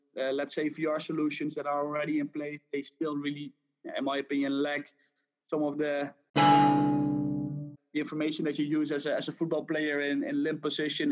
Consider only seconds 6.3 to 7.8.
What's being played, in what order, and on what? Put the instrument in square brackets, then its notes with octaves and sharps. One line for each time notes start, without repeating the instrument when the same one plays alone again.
[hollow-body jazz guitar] C2 D3 B4 G#5